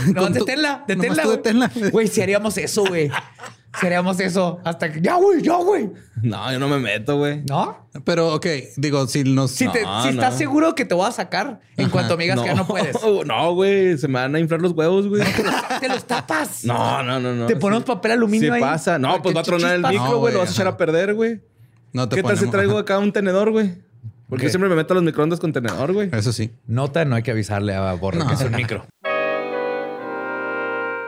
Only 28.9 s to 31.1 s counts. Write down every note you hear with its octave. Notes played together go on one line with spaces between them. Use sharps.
D3 G3 B3 D#4 C#5 D#5
B4 C#5
A#2 G3 C4 D#4 A#4 C5